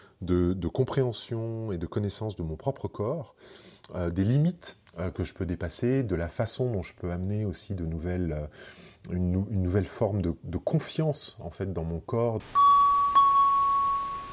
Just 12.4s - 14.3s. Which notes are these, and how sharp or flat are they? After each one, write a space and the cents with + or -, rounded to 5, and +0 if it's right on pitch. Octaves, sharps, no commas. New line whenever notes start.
C#6 +35
C#6 +5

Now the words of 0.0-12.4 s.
de, compréhension et de connaissance de mon propre corps, euh, des limites euh, que je peux dépasser, de la façon dont je peux amener aussi de nouvelles, euh, une, nouvelle forme de, de, confiance en fait dans mon corps,